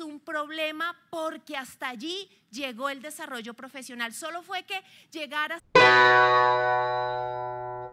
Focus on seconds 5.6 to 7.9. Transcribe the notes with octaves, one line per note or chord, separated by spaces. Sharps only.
B2 B4